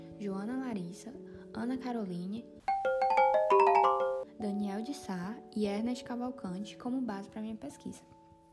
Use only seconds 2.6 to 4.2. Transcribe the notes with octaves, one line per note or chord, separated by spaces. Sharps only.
G5
C5
G5
A5
C5 G#5
D#5
G4 B5
A#5
F5 A5
G#5 A#5
C5 C6 D6
C5